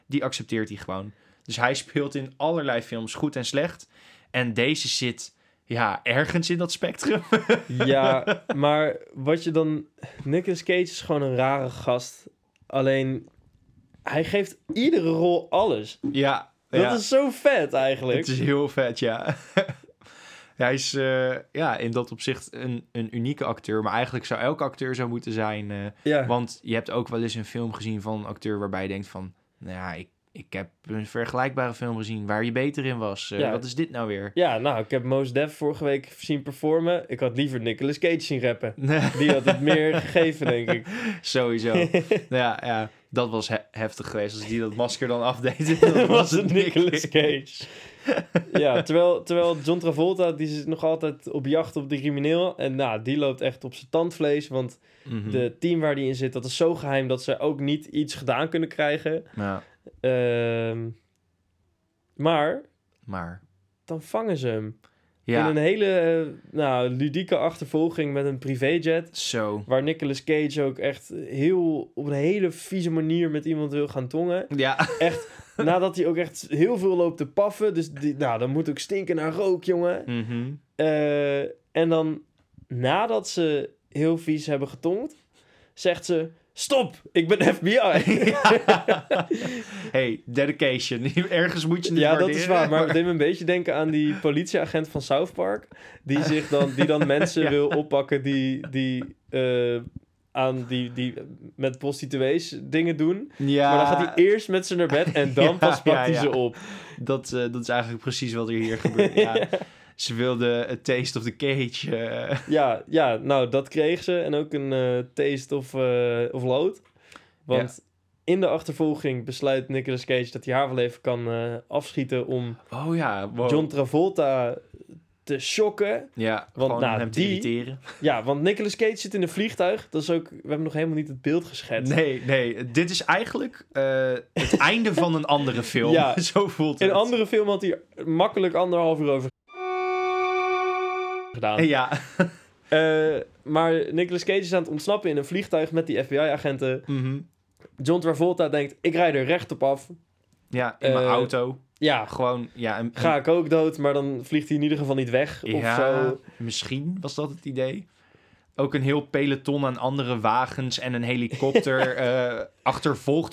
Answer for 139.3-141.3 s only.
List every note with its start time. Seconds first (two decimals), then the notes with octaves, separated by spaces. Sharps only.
139.54 F#4 D6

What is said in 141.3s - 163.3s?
gedaan. Ja. Eh, maar Nicolas Cage is aan het ontsnappen in een vliegtuig met die FBI-agenten. Mhm. John Travolta denkt, ik rijd er recht op af. Ja, in mijn Eh, auto. Ja, Gewoon, ja. Een, ga ik ook dood, maar dan vliegt hij in ieder geval niet weg. Of ja, zo. misschien was dat het idee. Ook een heel peloton aan andere wagens en een helikopter eh, achtervolgt